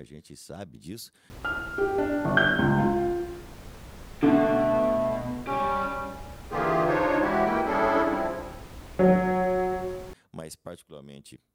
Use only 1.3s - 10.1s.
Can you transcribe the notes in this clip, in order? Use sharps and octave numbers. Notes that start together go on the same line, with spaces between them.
F6
G4
D4
G1
G6
C#2
F4
B2 D3 A3
C#4 G4 D5
D3 E3 A#3 F4 G4 G#4
D4 D#4 F4 C5 C#5
E3 G#3 E4 F#4 G4
A#3 E4 G5
G3 C#4 D4 E4 G#4 A4
F3 C4 E4
F#3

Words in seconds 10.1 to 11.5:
mas particularmente